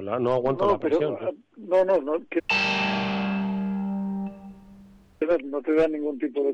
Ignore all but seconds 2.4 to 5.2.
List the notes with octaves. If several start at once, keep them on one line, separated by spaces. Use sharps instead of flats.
G3 A#4 A5